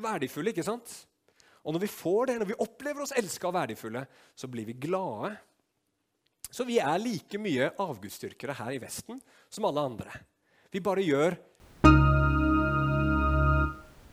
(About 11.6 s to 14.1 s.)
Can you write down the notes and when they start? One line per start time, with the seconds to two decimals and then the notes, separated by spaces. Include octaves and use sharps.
11.84 C#2 D#4 D#6 F6